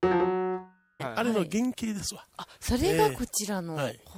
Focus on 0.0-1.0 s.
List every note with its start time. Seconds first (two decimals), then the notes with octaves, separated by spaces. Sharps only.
0.03 F#3
0.11 F3
0.20 F#3